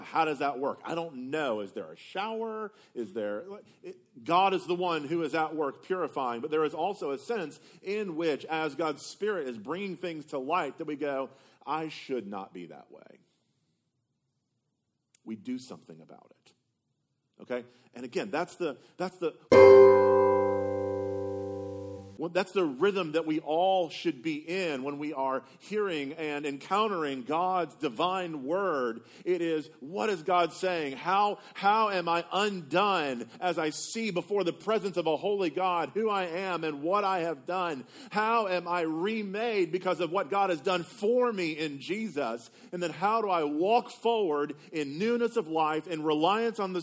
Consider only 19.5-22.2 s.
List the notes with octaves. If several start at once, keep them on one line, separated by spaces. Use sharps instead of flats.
G2 C5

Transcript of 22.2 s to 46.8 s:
that's the rhythm that we all should be in when we are hearing and encountering God's divine word. It is, what is God saying? How, how am I undone as I see before the presence of a holy God who I am and what I have done? How am I remade because of what God has done for me in Jesus? And then how do I walk forward in newness of life in reliance on the